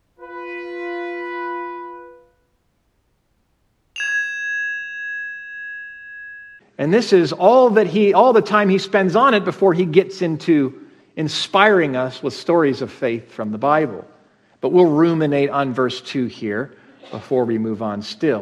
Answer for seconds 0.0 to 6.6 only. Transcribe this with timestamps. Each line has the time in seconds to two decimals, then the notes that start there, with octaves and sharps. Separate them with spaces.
0.19 F4 B4
3.96 G#6 E7 F7